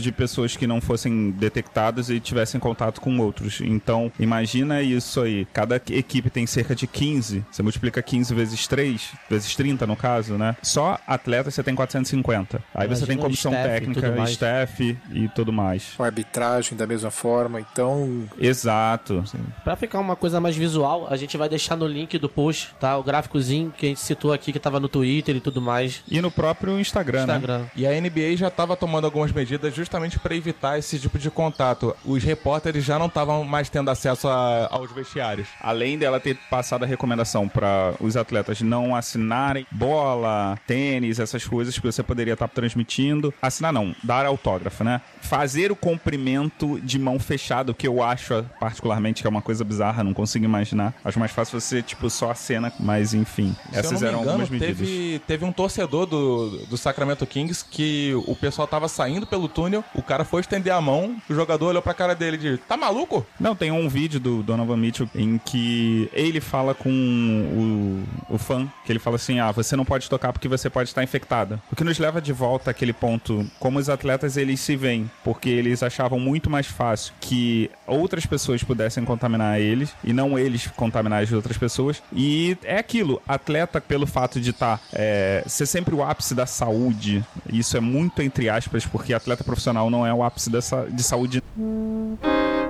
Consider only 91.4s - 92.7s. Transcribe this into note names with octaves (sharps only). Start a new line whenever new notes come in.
A3
C#4 D#4 G4 C5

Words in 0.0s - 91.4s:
de pessoas que não fossem detectadas e tivessem contato com outros. Então, imagina isso aí. Cada equipe tem cerca de 15. Você multiplica 15 vezes 3, vezes 30 no caso, né? Só atletas você tem 450. Aí você Imagina tem o comissão staff e técnica, staff e tudo mais. Com arbitragem da mesma forma, então Exato. Pra ficar uma coisa mais visual, a gente vai deixar no link do post, tá? O gráficozinho que a gente citou aqui, que tava no Twitter e tudo mais. E no próprio Instagram, né? Instagram. E a NBA já estava tomando algumas medidas justamente para evitar esse tipo de contato. Os repórteres já não estavam mais tendo acesso a- aos vestiários. Além dela ter passado a recomendação para os atletas não assinarem bola, tênis, essas coisas que você poderia estar transmitindo. Assinar não, dar autógrafo, né? Fazer o cumprimento de mão fechada, o que eu acho particularmente que é uma coisa bizarra, não consigo imaginar. Acho mais fácil você, tipo, só acena, mas enfim. Se essas eram engano, algumas medidas. teve, teve um torcedor do, do Sacramento Kings que o pessoal tava saindo pelo túnel, o cara foi estender a mão, o jogador olhou pra cara dele e disse: Tá maluco? Não, tem um vídeo do Donovan Mitchell em que ele fala com o, o fã, que ele fala assim, ah, você não pode tocar porque você pode estar infectada. O que nos leva de volta àquele ponto, como os atletas eles se veem, porque eles achavam muito mais fácil que outras pessoas pudessem contaminar eles e não eles contaminar as outras pessoas. E é aquilo, atleta pelo fato de estar é, ser sempre o ápice da saúde, isso é muito entre aspas, porque atleta profissional não é o ápice dessa, de saúde